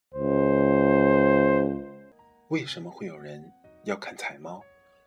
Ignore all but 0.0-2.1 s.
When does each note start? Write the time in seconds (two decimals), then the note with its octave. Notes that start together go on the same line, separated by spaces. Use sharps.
0.14 C#2 C5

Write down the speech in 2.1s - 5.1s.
为什么会有人要看彩猫？